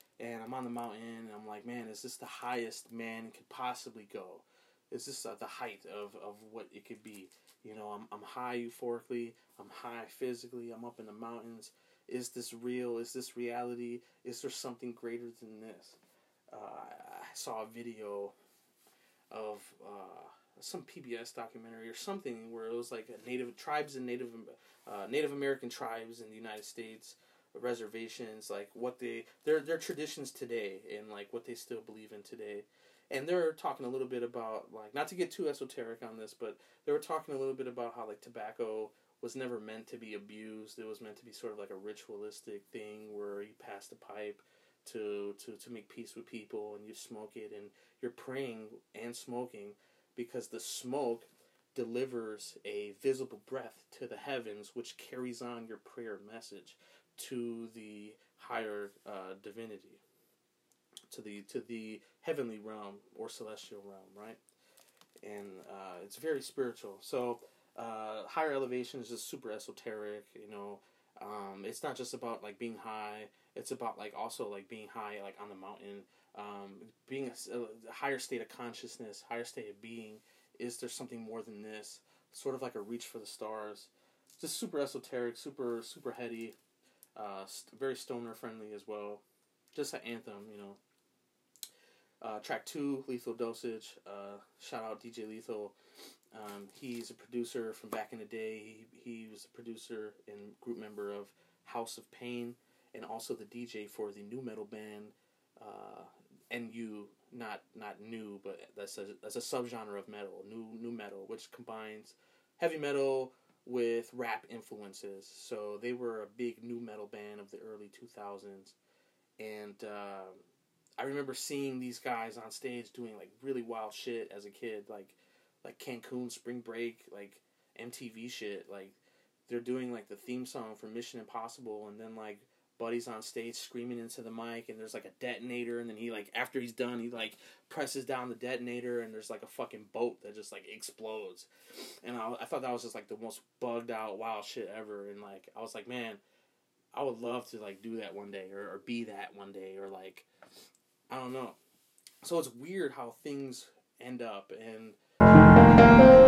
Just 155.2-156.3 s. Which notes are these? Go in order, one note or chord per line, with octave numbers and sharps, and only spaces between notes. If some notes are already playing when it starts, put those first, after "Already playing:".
Already playing: F1
D#3
A#3
A#3
C4